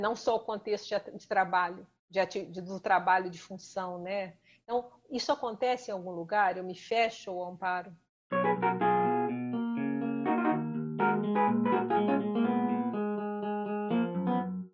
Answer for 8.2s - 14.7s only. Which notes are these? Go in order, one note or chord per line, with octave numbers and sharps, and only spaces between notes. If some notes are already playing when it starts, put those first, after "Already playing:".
B1 C#5
G#4 B4
B1
F#4 A#4
B1 F4 G#4
B2
B2
A#3
C#3
A#3
A#3 D#4 F#4
F4
D#4 F#4
D#2
D#2
G#3 F#4 A#4
G#3
G#4 B4
A#2
B4
A#2 F#4 A#4
F4 G#4
G#3
C#4 F4
G#3
A#3
A#2 B3
A#2
G#3
G#3
G#3
G#3
F3 A#3
F#2
B3
F#2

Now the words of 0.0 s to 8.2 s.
não só o contexto de, de trabalho, de, de, do trabalho de função. Né? Então, isso acontece em algum lugar, eu me fecho ao amparo